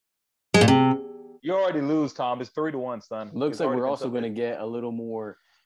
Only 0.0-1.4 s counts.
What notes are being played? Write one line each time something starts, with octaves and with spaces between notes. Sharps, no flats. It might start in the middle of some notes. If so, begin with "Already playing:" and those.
G#3
A#2
C3